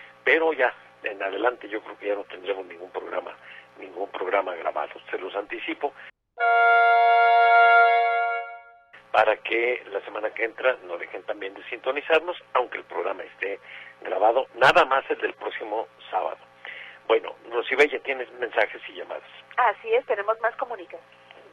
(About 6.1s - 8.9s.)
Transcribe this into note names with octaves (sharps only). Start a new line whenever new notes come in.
A#4 C#5 F5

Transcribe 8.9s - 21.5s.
para que la semana que entra no dejen también de sintonizarnos, aunque el programa esté grabado, nada más el del próximo sábado. Bueno, Rosibella, tienes mensajes y llamadas. Así es, tenemos más comunicación.